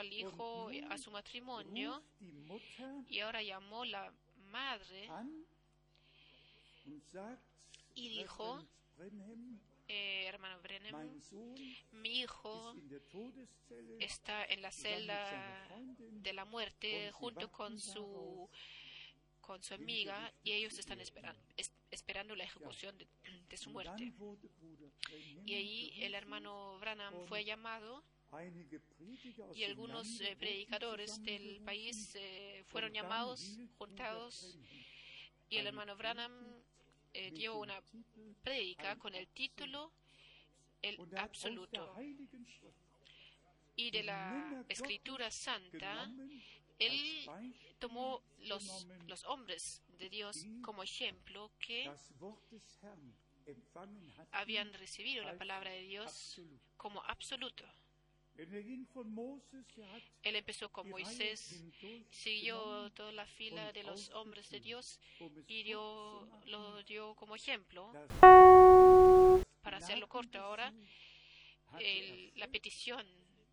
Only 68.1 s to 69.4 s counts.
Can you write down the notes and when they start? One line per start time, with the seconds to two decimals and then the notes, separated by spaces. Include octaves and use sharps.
68.23 F#4